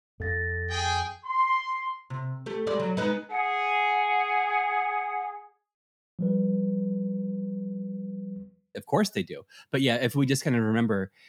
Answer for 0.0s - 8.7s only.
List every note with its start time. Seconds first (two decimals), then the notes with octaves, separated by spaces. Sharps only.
0.20 F2 A4 A6 A#6
0.70 G#4 G5
1.24 C6
2.10 C3
2.46 A3 G4
2.67 G3 G#3 D5
2.80 F#3
2.97 G#3 B3 D#4
3.30 G#4 F#5
6.19 F3 G3 B4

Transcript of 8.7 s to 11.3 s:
Of course they do. But yeah, if we just kind of remember